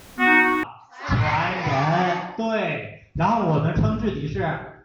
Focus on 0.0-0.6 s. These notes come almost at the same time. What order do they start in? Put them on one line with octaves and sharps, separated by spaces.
B3 F#4 D#4